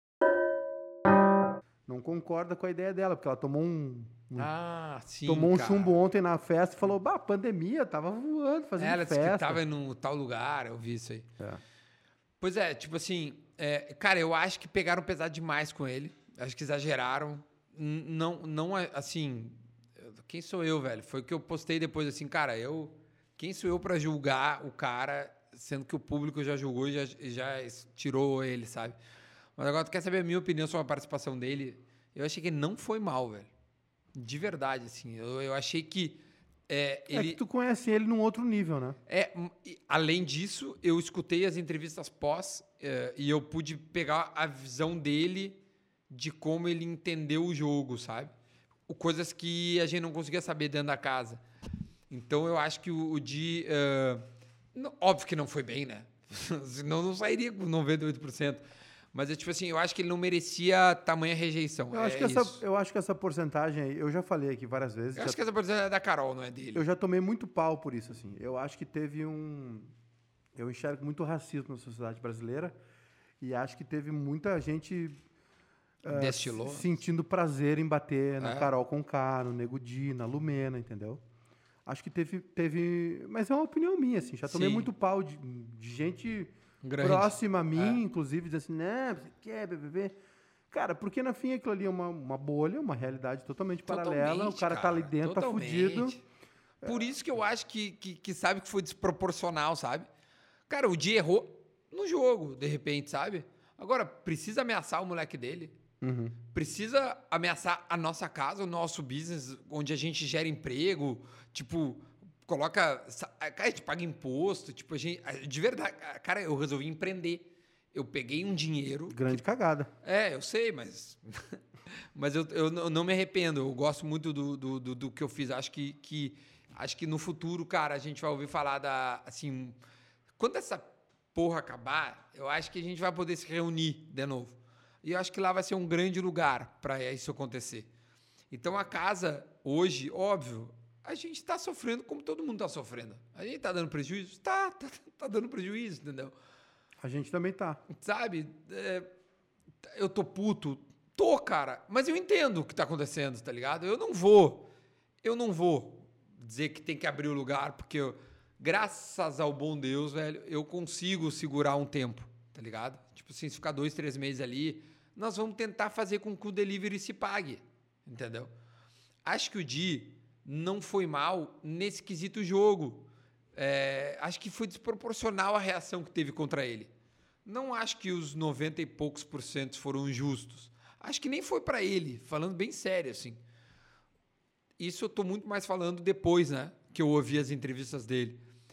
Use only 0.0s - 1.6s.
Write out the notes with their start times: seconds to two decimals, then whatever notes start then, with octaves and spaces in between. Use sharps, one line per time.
0.21 F4 C#5 D#5
1.05 G3 E4 F4 C#5 D#5